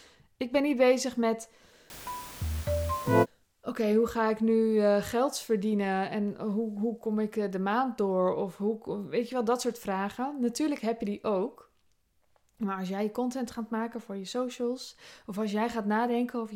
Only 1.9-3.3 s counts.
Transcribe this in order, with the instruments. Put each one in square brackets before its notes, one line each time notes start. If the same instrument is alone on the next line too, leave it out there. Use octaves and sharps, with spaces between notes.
[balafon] B5
[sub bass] D#2
[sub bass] E2 [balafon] D5
[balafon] C6
[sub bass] A2 [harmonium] F3 A3 B4 [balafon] C4